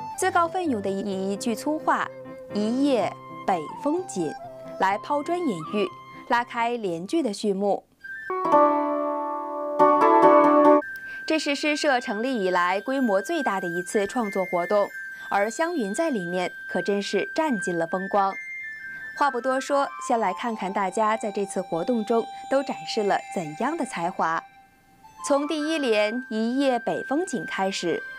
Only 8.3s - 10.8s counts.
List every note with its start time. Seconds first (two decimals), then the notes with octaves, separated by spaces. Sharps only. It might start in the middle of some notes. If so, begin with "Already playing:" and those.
Already playing: F#4
8.45 E4
8.52 D4
9.79 D4 F#4
10.01 E4 A4
10.22 D4 F#4
10.44 D4
10.65 D4 F#4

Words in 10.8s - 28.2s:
这是诗社成立以来规模最大的一次创作活动，而湘云在里面可真是占尽了风光。话不多说，先来看看大家在这次活动中都展示了怎样的才华。从第一联“一夜北风紧”开始，